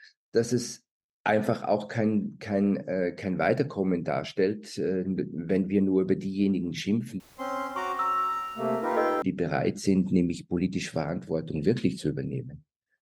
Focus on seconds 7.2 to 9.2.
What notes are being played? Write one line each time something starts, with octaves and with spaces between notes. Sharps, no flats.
C4 C#4 C6
F#4 A#5 C#6 D6
A#5 E6
C3 A3 A#3
D#4 F4 G4 A#4 B4
A4 D#5 G5 E6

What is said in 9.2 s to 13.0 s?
die bereit sind, nämlich politische Verantwortung wirklich zu übernehmen.